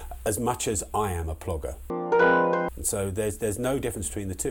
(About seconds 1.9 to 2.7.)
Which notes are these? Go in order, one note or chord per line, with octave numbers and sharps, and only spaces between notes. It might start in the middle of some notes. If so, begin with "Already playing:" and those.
Already playing: F3 A#3 C4 D4
A#4
F3 G#3 C4 B4
C5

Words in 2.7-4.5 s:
So there's there's no difference between the two.